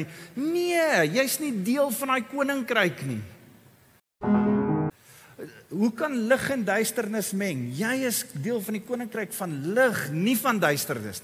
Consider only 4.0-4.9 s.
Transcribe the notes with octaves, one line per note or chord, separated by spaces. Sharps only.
B2 G#3
B2
C#3
C#3
D#3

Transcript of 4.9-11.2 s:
Hoe kan lig en duisternis meng? Jy is deel van die koninkryk van lig, nie van duisternis